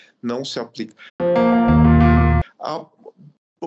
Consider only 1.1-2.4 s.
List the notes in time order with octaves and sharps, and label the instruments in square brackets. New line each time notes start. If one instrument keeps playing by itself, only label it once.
[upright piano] F3
A#3
A#3
[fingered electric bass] D#2 D#3 [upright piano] A#3
[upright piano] A#2
A#2
A#2